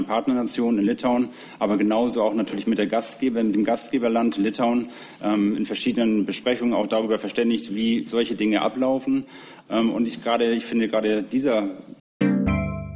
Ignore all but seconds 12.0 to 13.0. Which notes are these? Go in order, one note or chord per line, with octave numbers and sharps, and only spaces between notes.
C#3 G3 A#3 C4 D4
D2 G2 E5 C6 D7